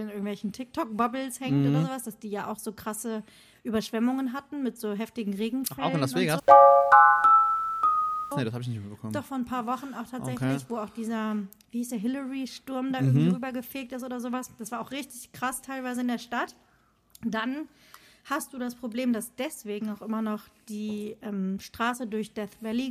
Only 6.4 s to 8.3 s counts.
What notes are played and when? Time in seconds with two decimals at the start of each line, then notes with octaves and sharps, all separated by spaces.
6.48 C#5 F5 G#5 D6
6.92 G#5 C6 D6 E6 F#6
7.24 E6
7.83 D#6